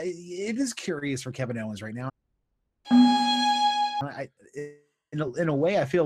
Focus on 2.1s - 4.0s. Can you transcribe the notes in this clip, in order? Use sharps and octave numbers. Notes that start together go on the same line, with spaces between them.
B3 G#5